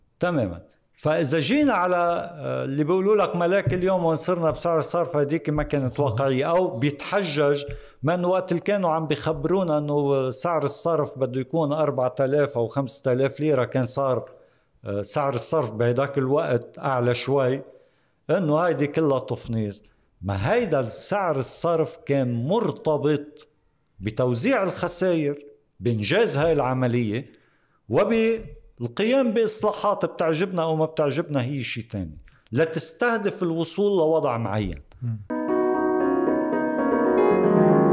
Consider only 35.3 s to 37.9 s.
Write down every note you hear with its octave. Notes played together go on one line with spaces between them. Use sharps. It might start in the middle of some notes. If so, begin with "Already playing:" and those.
Already playing: B3 D#4
D#4 F#4
D#4 F#4
C#4 F4
B3 D#4
B3 D#4
A#3 C#4
B3 D#4
D#4 F#4
F4 G#4
F#3 A#3
F3 G#3
D#3 F#3
C#4 F4